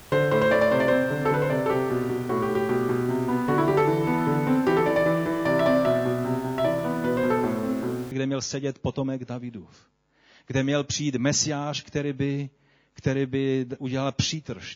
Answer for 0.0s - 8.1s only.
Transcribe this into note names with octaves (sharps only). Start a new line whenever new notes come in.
D3 C5
A2 C5
C5
A2 D5
D5
C3 C5
D5
C4 C5
D3
A4
D3 B4
C5
C3 D5
A4
C3 G4
B2
B2
A2 F#4
G4
A2
G4
B2 G4
B2
C3
B3
D3 F#4
E4
D3 G4
A4
E3
B3
D3
C4
E3 G4
A4
E3 D5
D5
E3
E3
C3 D5
E5
C4 D5
B2 E5
B2
C3
C3
E5
E3 D5
B3
B2 B4
C5
B2
A4
A2
C4
B2